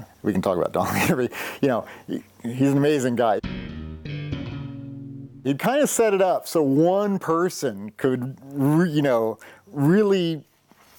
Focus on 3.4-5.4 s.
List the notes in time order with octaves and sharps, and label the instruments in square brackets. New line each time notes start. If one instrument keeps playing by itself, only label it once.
[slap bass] F#1 B1 F#2 A#2
D#2
G2 D3
F2 A#2 C#4
A#2 C#3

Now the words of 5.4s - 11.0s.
He kind of set it up so one person could, re, you know, really